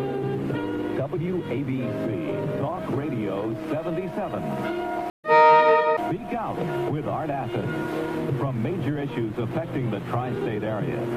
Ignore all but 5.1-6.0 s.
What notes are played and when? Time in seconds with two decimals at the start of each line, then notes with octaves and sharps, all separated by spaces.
5.26 A#4 D#5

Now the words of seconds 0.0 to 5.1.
WABC Talk Radio 77.